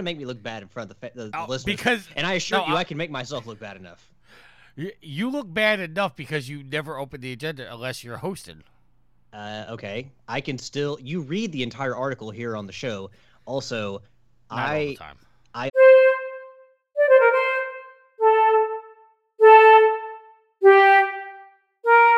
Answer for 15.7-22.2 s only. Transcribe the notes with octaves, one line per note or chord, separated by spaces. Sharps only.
C5
D5
C5
A#4
C5
A4
A4
G4
A#4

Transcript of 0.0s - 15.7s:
to make me look bad in front of the, fa- the, the Oh, listeners. because- and I assure no, you, I- I can make myself look bad enough. You look bad enough because you never open the agenda unless you're hosted. Uh, okay, I can still. You read the entire article here on the show. Also, Not I all the time. I